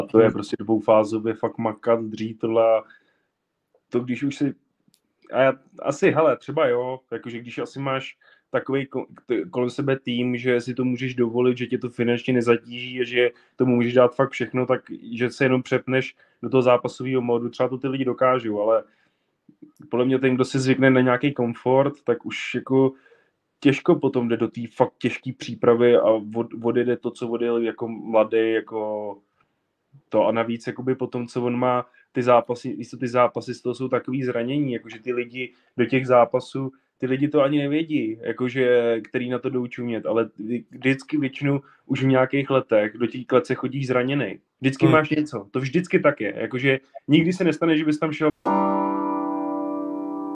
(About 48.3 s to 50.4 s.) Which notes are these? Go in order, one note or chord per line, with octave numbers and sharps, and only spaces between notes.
E3 G3 D4 A#5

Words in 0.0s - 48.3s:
to je hmm. prostě dvoufázově fakt makat, dřít tohle, to když už si a já, asi, hele, třeba jo, jakože když asi máš takový kolem sebe tým, že si to můžeš dovolit, že tě to finančně nezatíží a že tomu můžeš dát fakt všechno, tak že se jenom přepneš do toho zápasového modu, třeba to ty lidi dokážou, ale podle mě ten, kdo si zvykne na nějaký komfort, tak už jako těžko potom jde do té fakt těžké přípravy a od, odjede to, co odjel jako mladý, jako to a navíc jakoby potom, co on má ty zápasy, víš ty zápasy z toho jsou takový zranění, jakože ty lidi do těch zápasů, ty lidi to ani nevědí, jakože, který na to jdou čumět, ale vždycky většinu už v nějakých letech do těch let se chodí zraněný. Vždycky hmm. máš něco, to vždycky tak je, jakože nikdy se nestane, že bys tam šel a